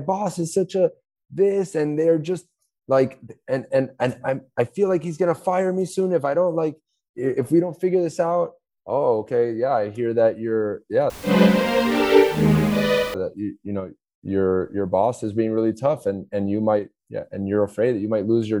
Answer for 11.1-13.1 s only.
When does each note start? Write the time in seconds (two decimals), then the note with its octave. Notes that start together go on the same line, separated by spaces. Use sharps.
11.21 C#3 F#3 G#3 D4 B4 C5
11.50 A#3 A#4 C5
11.82 D4 G4 A4 A#4
12.30 D#2 G#3
12.68 B4 D5 D#5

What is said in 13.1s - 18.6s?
that you, you know your your boss is being really tough and and you might yeah and you're afraid that you might lose your